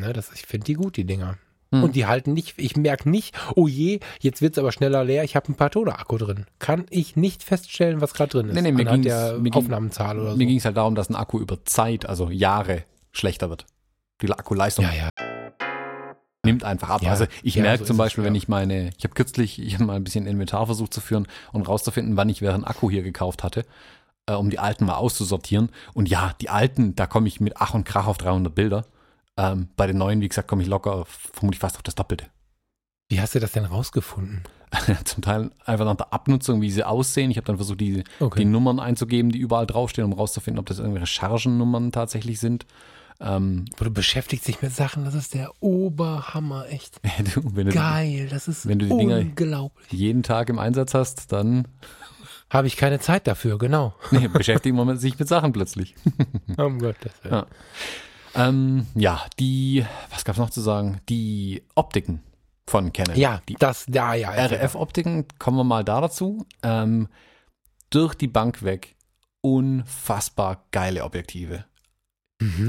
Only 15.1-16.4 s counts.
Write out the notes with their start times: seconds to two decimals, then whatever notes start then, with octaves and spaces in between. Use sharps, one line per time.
15.17 A#1 E5 G5
15.60 C#3 C4 F4 G#4 B4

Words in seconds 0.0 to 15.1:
Ne? Das, ich finde die gut, die Dinger. Hm. Und die halten nicht, ich merke nicht, oh je, jetzt wird's aber schneller leer, ich habe einen Patona-Akku drin. Kann ich nicht feststellen, was gerade drin ist. Nee, nee, mir anhand ging's- der mir ging- Aufnahmenzahl oder so. Mir ging es halt darum, dass ein Akku über Zeit, also Jahre, schlechter wird. Die Akkuleistung Ja, ja.